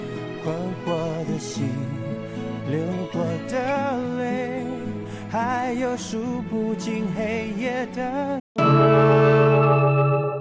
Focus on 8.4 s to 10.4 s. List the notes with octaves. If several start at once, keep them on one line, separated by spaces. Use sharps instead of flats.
C#3 A3 E4 G#4 D5 E6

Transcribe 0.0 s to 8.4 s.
困惑的心，流过的泪，还有数不尽黑夜等